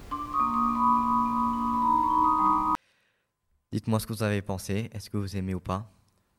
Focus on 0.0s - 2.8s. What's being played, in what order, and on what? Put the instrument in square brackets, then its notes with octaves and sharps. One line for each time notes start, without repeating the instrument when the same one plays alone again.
[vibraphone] D4 C6 D6
D6
C#6 D#6
A#3
C6 D6
A#3
B5 C#6
A#3
A#3
D4
B5
D#4 A#5 C6
B5 C#6
D#4
C#6 D#6
G3
C6 D6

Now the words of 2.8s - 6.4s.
Dites-moi ce que vous avez pensé, est-ce que vous aimez ou pas?